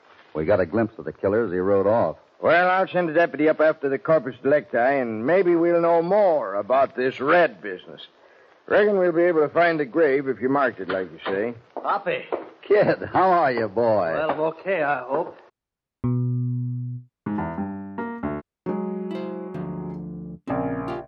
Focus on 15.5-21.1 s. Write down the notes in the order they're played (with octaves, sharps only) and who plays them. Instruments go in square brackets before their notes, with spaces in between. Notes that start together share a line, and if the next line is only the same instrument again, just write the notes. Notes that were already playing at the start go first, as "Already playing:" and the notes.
[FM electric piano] B2
[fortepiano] G#2
E2
G2
A#3
D2
[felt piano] F#3 G#3
[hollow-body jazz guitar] E4 C5
D2 D3 F3
[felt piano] A#1 C#3 A#4 [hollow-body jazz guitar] C4
[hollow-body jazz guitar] F4 G4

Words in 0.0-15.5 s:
We got a glimpse of the killer as he rode off. Well, I'll send a deputy up after the corpus delicti, and maybe we'll know more about this red business. Reckon we'll be able to find the grave if you marked it, like you say. Hoppy. Kid, how are you, boy? Well, I'm okay, I hope.